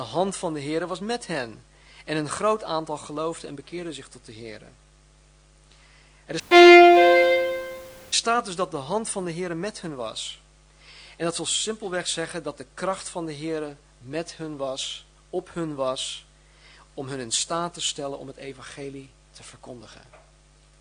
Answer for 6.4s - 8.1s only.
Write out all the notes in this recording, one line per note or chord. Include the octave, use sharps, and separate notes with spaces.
F4
C5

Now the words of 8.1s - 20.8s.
staat dus dat de hand van de Heer met hen was. En dat wil simpelweg zeggen dat de kracht van de Heer met hun was, op hun was, om hun in staat te stellen om het evangelie te verkondigen.